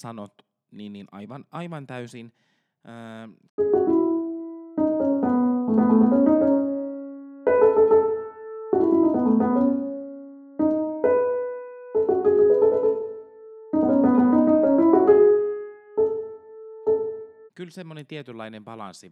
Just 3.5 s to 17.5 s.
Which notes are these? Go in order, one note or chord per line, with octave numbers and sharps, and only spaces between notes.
G#4
F#4
E4
D#4
C#4
B3
A3
B3
A3
B3
C#4
D#4
C#4
B4
A4
A4
A4
F#4
E4
E4
D#4
B3
A3
B3
C#4
D#4
B4
A4
F#4
G#4
G#4
B4
A4
B4
A4
D#4
B3
C#4
B3
B3
D#4
D#4
C#4
E4
F#4
G#4
A4
A4